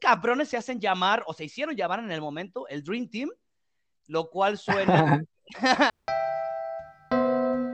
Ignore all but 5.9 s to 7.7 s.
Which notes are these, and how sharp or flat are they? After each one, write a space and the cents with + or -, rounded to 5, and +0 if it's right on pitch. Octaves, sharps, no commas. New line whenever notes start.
E5 +0 G5 +0
B3 +0 C5 -5 E5 -25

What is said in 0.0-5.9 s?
cabrones se hacen llamar, o se hicieron llamar en el momento, el Dream Team, lo cual suena.